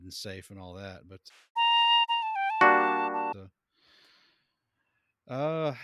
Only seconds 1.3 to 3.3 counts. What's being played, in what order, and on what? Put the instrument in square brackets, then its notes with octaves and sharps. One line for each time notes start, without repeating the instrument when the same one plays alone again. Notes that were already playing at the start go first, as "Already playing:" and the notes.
[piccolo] A#5
A#5
A5
G5
A5
[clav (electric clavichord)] G3 A#3 D4 F#4
[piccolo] A5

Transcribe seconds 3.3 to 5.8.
uh, uh